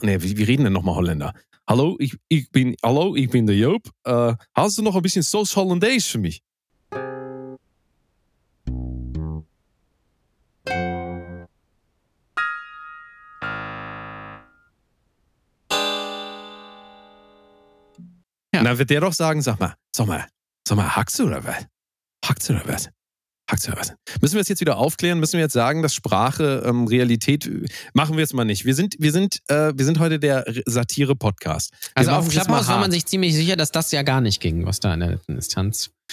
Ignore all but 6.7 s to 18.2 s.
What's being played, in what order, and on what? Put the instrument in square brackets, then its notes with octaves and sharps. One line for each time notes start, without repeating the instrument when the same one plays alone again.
[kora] C3 G#4
[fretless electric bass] B1
D#2
[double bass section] F2 [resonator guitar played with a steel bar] C5 F#5
[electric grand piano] D#6 F6 G#6 A#6 D#7
G#1 F6
[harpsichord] G#3 D4 G4 B4 D5 G5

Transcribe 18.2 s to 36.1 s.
Ja. Und dann wird der doch sagen, sag mal, sag mal, sag mal, hackst du oder was? Hackst du oder was? Hackst du oder was? Müssen wir das jetzt wieder aufklären? Müssen wir jetzt sagen, dass Sprache ähm, Realität, machen wir es mal nicht. Wir sind, wir sind, äh, wir sind heute der Satire-Podcast. Wir Also auf dem mal war man sich ziemlich sicher, dass das ja gar nicht ging, was da in der letzten Instanz